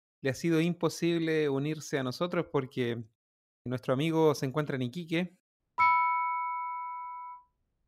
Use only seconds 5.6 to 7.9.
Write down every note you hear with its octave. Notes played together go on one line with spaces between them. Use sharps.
B5 E6 C#7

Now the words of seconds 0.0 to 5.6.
le ha sido imposible unirse a nosotros porque nuestro amigo se encuentra en Iquique,